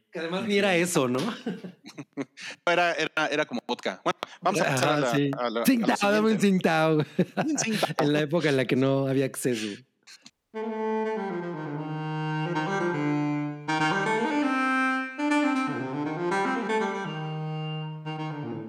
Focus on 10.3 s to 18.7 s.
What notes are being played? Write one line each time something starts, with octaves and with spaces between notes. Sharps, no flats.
A3
A#3
A3
A3
G3
F3
F3
D#3
D3
D#3
F3
D#3
G3
F3
D3
D#3
D#3
G3
A3
A#3
D#4
D4
C4
D4
D4
C4
C4
D3
A#2
C3
D3
D#3
F3
G3
C4
A#3
G3
A3
G3
G3
D#3
D#3
D#3
D3
A#2
A2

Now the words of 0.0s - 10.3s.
Que además ni era eso, ¿no? Era, era, era como vodka. Bueno, vamos a pasar a Ajá, la, sí. a la- a la Tsingtao, dame un tsingtao. en la época en la que no había acceso.